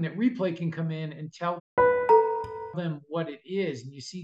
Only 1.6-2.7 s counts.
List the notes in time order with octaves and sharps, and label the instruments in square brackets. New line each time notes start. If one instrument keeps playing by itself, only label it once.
[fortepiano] B4
[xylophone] A4 A#5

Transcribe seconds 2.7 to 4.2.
them what it is. And you see